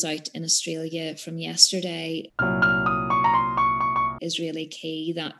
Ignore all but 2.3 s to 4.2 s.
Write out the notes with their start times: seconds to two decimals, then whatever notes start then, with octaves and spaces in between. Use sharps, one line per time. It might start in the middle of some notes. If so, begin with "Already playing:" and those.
2.39 C2 A#2 F#3 F6
2.62 F6
2.86 D#6
3.10 C#6
3.24 A#5
3.34 C6
3.57 C#6
3.80 C#6
3.96 C#6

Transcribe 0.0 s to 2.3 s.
out in australia from yesterday